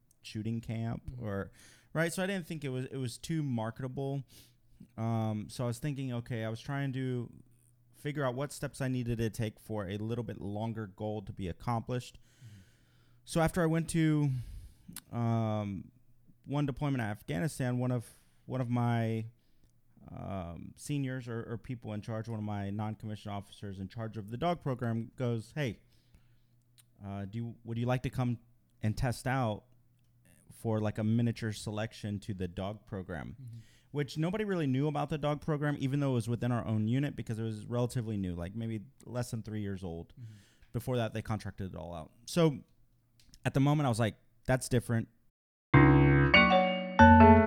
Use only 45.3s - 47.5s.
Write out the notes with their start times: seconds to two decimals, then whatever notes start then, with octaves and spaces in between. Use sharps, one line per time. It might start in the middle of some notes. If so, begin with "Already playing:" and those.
45.74 C#2 D4 D#4
46.34 F#3 A#3 C#6 C#7 F7
46.50 C#5 F#5
46.99 F2 A#3 C#5 A5 F#6
47.20 A3 G#4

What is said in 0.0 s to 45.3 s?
shooting camp mm-hmm. or right? So I didn't think it was it was too marketable. Um, so I was thinking, okay, I was trying to figure out what steps I needed to take for a little bit longer goal to be accomplished. Mm-hmm. So after I went to um, one deployment in Afghanistan, one of one of my um, seniors or, or, people in charge, one of my non-commissioned officers in charge of the dog program, goes, "Hey, uh, do you, would you like to come and test out for like a miniature selection to the dog program, mm-hmm. which nobody really knew about the dog program, even though it was within our own unit because it was relatively new, like maybe less than three years old. Mm-hmm. Before that, they contracted it all out. So at the moment, I was like, that's different.